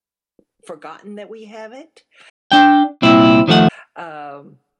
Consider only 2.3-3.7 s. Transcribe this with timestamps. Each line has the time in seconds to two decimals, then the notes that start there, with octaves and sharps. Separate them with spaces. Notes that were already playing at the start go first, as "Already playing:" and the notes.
2.52 D4 G5
3.02 C2 A#2 C4 E4
3.48 D#3 F3 A3 G4 F#5